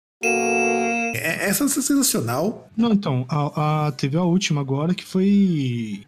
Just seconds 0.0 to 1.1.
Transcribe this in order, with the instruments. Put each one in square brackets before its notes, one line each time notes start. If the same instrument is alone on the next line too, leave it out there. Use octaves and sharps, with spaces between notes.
[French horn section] F#2 B2 A4 [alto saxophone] A#3 [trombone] F#4 [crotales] D#7 E7